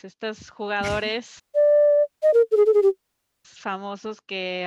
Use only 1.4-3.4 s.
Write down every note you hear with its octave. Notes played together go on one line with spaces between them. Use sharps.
D5
D#5
A#4
A4
G#4
A4
G#4
G4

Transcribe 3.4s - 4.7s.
famosos que